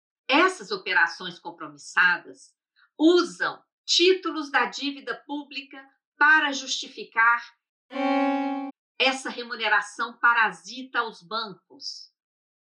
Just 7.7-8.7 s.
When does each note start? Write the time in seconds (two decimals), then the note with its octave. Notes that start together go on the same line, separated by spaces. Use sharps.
7.91 C4 C#4